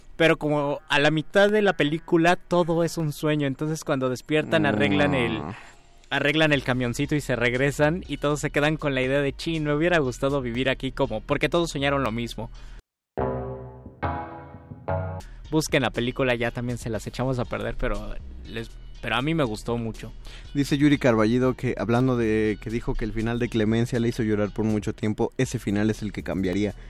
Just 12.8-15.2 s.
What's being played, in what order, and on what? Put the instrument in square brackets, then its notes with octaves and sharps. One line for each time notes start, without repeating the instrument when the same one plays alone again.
[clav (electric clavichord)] C2 B2
E2 C#3 E3 D#4
F#2 D#3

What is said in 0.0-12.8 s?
pero como a la mitad de la película todo es un sueño, entonces cuando despiertan arreglan el arreglan el camioncito y se regresan y todos se quedan con la idea de, chi, me hubiera gustado vivir aquí como, porque todos soñaron lo mismo.